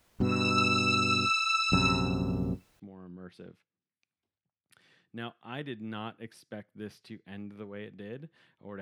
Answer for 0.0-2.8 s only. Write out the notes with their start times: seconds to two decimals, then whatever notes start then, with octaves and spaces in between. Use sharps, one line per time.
0.20 G2 B2 E6
1.72 A#1 F#2 C3